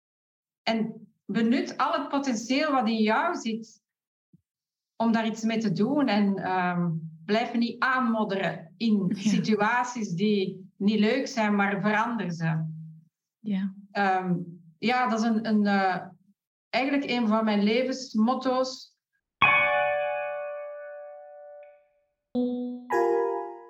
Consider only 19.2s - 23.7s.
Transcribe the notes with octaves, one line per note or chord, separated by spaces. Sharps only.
D5 F#5 G#5 C#6
B3
F4 G4 A#4 G#5 A#5 B5